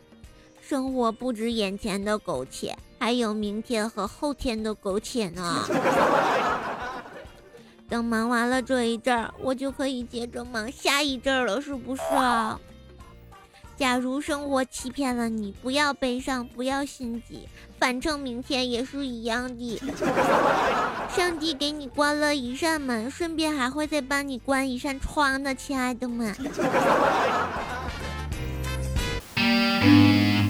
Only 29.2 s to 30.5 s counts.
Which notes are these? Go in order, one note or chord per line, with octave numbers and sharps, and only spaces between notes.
G3 A#3
G#2 B3 D4 B4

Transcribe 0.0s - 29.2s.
生活不止眼前的苟且，还有明天和后天的苟且呢。等忙完了这一阵儿，我就可以接着忙下一阵儿了，是不是？假如生活欺骗了你，不要悲伤，不要心急，反正明天也是一样的。上帝给你关了一扇门，顺便还会再帮你关一扇窗的，亲爱的们。